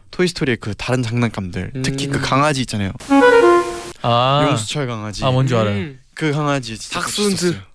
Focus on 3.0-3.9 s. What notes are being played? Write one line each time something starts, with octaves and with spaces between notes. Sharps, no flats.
C#4
B4
A#4
F4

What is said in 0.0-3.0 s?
토이 스토리의 그 다른 장난감들 음. 특히 그 강아지 있잖아요.